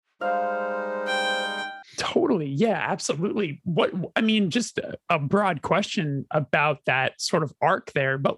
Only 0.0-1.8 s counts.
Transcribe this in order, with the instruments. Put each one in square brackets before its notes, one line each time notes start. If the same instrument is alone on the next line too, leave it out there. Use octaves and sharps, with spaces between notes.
[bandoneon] G3 G#3 D#4 [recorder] C5 [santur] F5
[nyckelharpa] G5